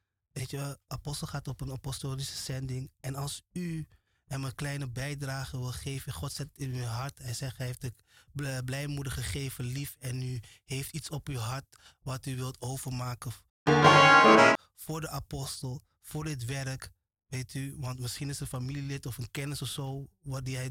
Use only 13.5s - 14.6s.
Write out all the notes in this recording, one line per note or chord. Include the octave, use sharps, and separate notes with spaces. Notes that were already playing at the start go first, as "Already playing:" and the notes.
E2 D3 A#3
G1 D#3 F3 A#4 C#5 G5 C6
C#4
E2 A3 E4
A#2 G#3 C#4 E4 A#4